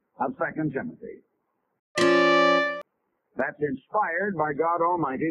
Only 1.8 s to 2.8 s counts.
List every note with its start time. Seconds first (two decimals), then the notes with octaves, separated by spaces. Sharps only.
1.98 F3 C#4 D5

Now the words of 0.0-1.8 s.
of 2 Timothy.